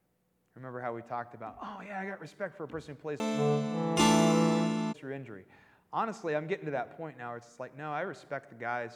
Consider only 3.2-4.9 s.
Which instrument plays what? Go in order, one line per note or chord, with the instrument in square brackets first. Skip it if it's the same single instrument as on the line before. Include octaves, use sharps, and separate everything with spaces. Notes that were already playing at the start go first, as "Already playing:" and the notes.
Already playing: [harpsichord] A3 D4 A4 C5
[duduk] D3
E3
[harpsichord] A3 D4 F4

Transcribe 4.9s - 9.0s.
through injury honestly, I'm getting to that point now where it's like, no, I respect the guys